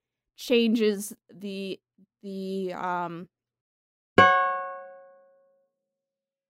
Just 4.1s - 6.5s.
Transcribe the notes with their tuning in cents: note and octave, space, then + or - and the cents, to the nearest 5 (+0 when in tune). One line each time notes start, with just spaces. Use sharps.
C#5 -25 F#5 +0